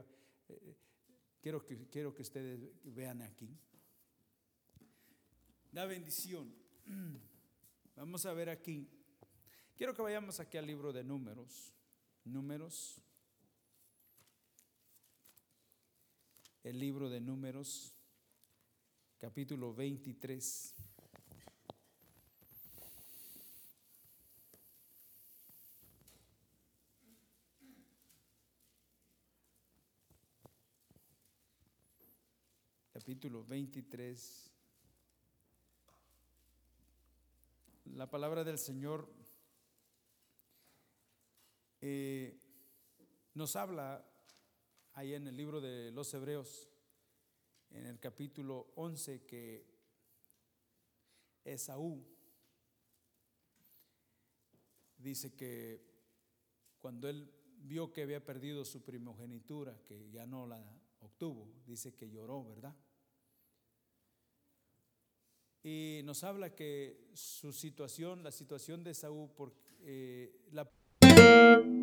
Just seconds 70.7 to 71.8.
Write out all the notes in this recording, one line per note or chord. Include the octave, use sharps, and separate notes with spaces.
C4
E4
A#3